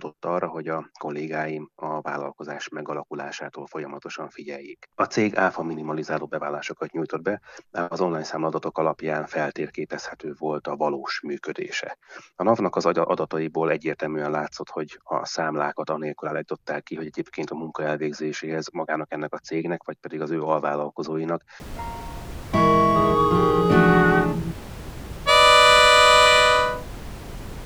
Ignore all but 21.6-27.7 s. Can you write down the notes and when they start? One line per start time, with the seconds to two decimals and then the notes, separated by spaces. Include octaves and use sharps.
21.77 F5 A#5 C#6
22.53 A#2 E3 G#3 E4 C#6
22.96 D#2 G#4
23.31 C2 A#2 F3 F4 G4
23.70 E3 G#3 A3 D4 E4 F#4
25.28 B4 D5 D#5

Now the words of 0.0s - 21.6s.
adott arra, hogy a kollégáim a vállalkozás megalakulásától folyamatosan figyeljék. A cég áfa minimalizáló bevállásokat nyújtott be, az online számladatok alapján feltérképezhető volt a valós működése. A NAV-nak az adataiból egyértelműen látszott, hogy a számlákat anélkül állították ki, hogy egyébként a munka elvégzéséhez magának ennek a cégnek, vagy pedig az ő alvállalkozóinak